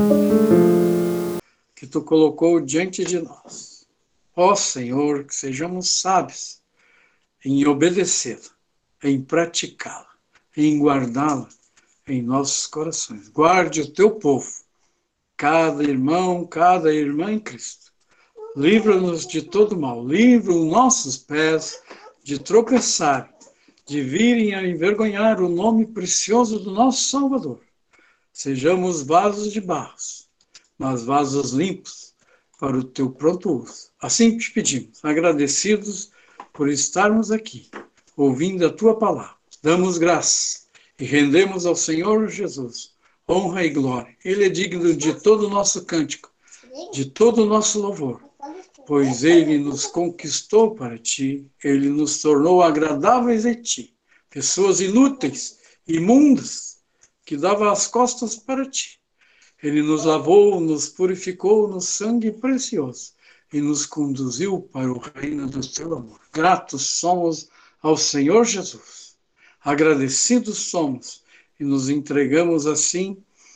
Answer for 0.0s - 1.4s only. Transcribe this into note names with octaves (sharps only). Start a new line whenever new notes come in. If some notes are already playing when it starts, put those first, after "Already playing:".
Already playing: G#3
D4
A3
F3